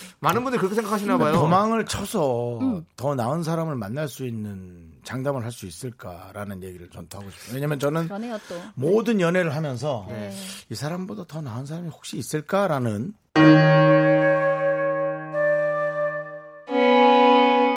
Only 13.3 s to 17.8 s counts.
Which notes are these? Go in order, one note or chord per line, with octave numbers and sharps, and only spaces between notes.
D#3 C#5
D5
B3 C#4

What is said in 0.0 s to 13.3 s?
많은 분들이 그렇게 생각하시나 봐요. 도망을 쳐서 음. 더 나은 사람을 만날 수 있는 장담을 할 수 있을까라는 얘기를 전더 하고 싶어요. 왜냐면 저는 그러네요 또. 모든 연애를 하면서 네. 이 사람보다 더 나은 사람이 혹시 있을까라는